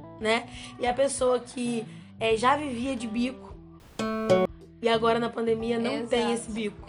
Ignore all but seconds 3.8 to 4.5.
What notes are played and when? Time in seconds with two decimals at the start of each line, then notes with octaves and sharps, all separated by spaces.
3.99 A3
4.30 F#3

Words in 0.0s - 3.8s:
né? E a pessoa que é, já vivia de bico